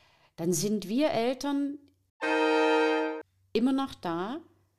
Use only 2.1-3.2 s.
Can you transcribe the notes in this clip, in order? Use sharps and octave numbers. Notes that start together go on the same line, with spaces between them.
D#4 A#4 C5 D#5 G5 A5